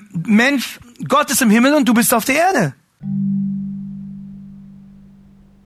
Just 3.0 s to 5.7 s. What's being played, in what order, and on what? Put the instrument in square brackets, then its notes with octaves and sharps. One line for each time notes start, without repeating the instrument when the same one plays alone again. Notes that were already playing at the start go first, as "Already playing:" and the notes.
[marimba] D3 G3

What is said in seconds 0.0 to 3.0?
Mensch, Gott ist im Himmel und du bist auf der Erde.